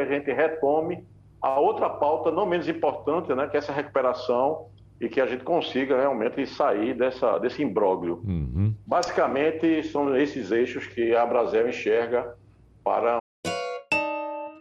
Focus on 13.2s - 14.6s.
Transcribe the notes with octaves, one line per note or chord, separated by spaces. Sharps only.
B4 C#5 F5
D#4 D5 A5 E7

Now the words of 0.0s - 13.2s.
a gente retome a outra pauta não menos importante, né, que é essa recuperação e que a gente consiga realmente sair dessa, desse imbróglio. Uhum. Basicamente, são esses eixos que a Brasil enxerga para